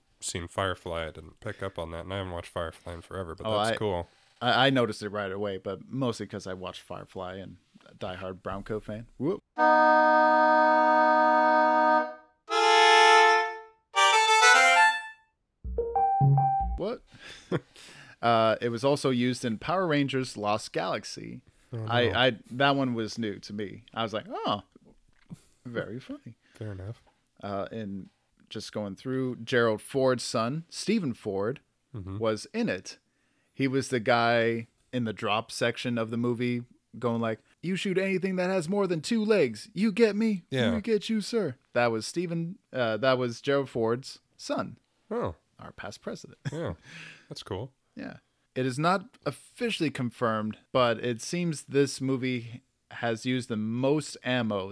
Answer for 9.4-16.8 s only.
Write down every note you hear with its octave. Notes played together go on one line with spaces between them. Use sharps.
B3 D#4
F4 G#4 A4 E6
G4 A#4 D5
A4
A4
A4 B4 F#5
C4 F5 G5
A5
B1
A#4
G5
C#3
G5
A#1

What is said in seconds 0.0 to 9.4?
seen Firefly, I didn't pick up on that, and I haven't watched Firefly in forever. But Oh, that's I- cool. I, I noticed it right away, but mostly because I watched Firefly and a diehard Brown coat fan. What?